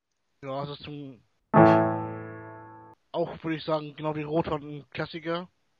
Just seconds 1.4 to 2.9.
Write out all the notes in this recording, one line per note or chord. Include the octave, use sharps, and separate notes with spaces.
A2 E3 A3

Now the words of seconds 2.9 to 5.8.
auch, würde ich sagen, genau wie Rotor ein Klassiker.